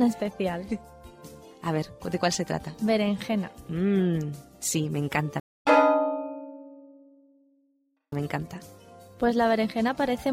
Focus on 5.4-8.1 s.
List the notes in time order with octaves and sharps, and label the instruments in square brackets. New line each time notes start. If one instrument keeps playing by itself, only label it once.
[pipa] C#4 D4 B4 D#5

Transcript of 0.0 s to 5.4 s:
en especial. A ver, ¿de cuál se trata? Berenjena. Mmm, sí, me encanta,